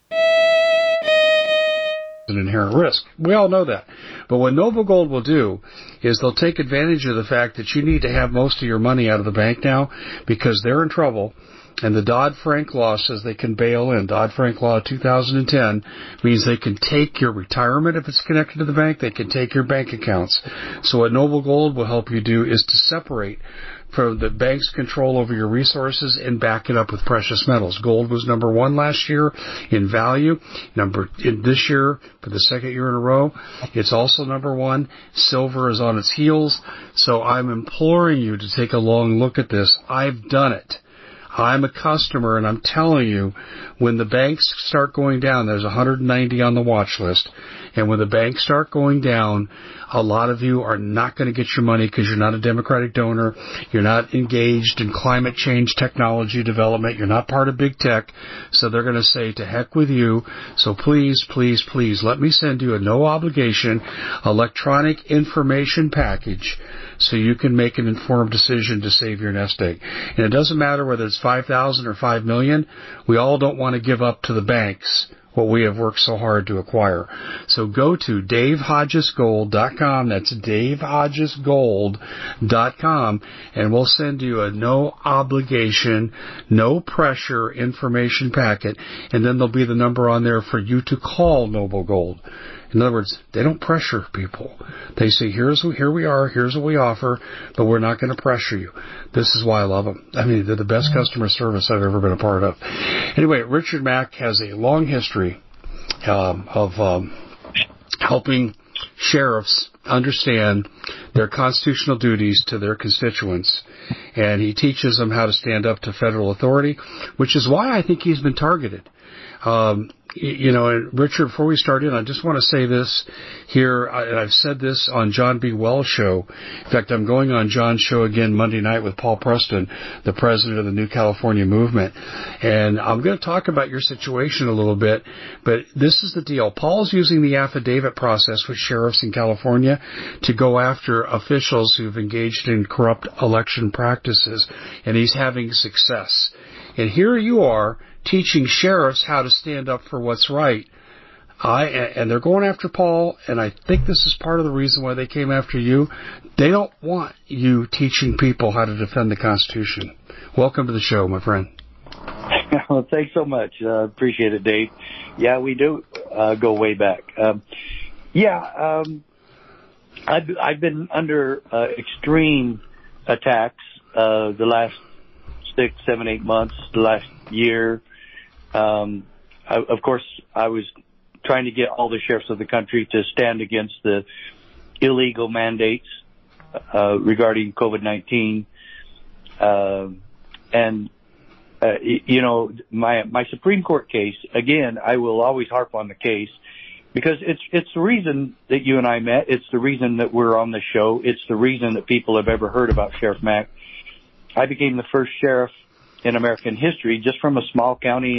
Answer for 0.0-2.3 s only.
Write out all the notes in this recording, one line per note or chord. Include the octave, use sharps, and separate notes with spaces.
E5
D#5
D#5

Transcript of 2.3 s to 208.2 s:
an inherent risk. We all know that. But what Noble Gold will do is they'll take advantage of the fact that you need to have most of your money out of the bank now because they're in trouble and the Dodd-Frank law says they can bail in. Dodd-Frank law 2010 means they can take your retirement if it's connected to the bank. They can take your bank accounts. So what Noble Gold will help you do is to separate from the bank's control over your resources and back it up with precious metals. Gold was number one last year in value. Number in this year for the second year in a row, it's also number one. Silver is on its heels. So I'm imploring you to take a long look at this. I've done it. I'm a customer and I'm telling you, when the banks start going down, there's 190 on the watch list, and when the banks start going down, a lot of you are not going to get your money because you're not a Democratic donor, you're not engaged in climate change technology development, you're not part of big tech, so they're going to say to heck with you. So please, please, please, let me send you a no obligation electronic information package so you can make an informed decision to save your nest egg. And it doesn't matter whether it's 5,000 or 5 million. We all don't want to give up to the banks what we have worked so hard to acquire. So go to davehodgesgold.com. That's davehodgesgold.com and we'll send you a no obligation, no pressure information packet and then there'll be the number on there for you to call Noble Gold. In other words, they don't pressure people. They say, here's what here we are, here's what we offer, but we're not going to pressure you. This is why I love them. I mean, they're the best customer service I've ever been a part of. Anyway, Richard Mack has a long history um, of um, helping sheriffs understand their constitutional duties to their constituents. And he teaches them how to stand up to federal authority, which is why I think he's been targeted. Um, you know, Richard, before we start in, I just want to say this here, and I've said this on John B. Wells' show. In fact, I'm going on John's show again Monday night with Paul Preston, the president of the New California Movement. And I'm going to talk about your situation a little bit, but this is the deal. Paul's using the affidavit process with sheriffs in California to go after officials who've engaged in corrupt election practices, and he's having success. And here you are teaching sheriffs how to stand up for what's right. I and they're going after Paul, and I think this is part of the reason why they came after you. They don't want you teaching people how to defend the Constitution. Welcome to the show, my friend. well, thanks so much. Uh, appreciate it, Dave. Yeah, we do uh, go way back. Um, yeah, um, I've, I've been under uh, extreme attacks uh, the last six, seven, eight months, the last year. Um, of course, I was trying to get all the sheriffs of the country to stand against the illegal mandates uh, regarding COVID-19. Uh, and uh, you know, my my Supreme Court case again. I will always harp on the case because it's it's the reason that you and I met. It's the reason that we're on the show. It's the reason that people have ever heard about Sheriff Mack. I became the first sheriff in American history, just from a small county